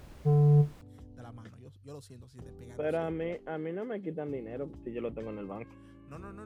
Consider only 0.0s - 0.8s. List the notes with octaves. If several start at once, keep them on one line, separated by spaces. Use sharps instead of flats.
D3